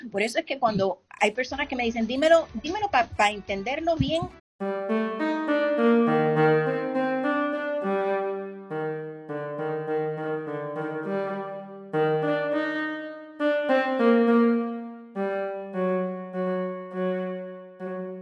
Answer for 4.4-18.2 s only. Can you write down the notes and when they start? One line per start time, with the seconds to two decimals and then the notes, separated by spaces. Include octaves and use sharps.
4.61 G3
4.89 A3
5.19 D#4
5.48 D4
5.78 A#3
6.07 D#3
6.36 D#3
6.66 C4
6.95 C4
7.24 D4
7.53 D4
7.83 G3
8.70 D#3
9.29 D3
9.59 D#3
9.88 D#3
10.18 D#3
10.47 D3
10.76 D#3
11.05 G3
11.93 D#3
12.23 D4
12.52 D#4
13.40 D4
13.69 C4
13.99 A#3
14.28 A#3
15.16 G3
15.74 F#3
16.34 F#3
16.92 F#3
17.80 F#3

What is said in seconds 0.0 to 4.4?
Por eso es que cuando hay personas que me dicen, dímelo, dímelo para entenderlo bien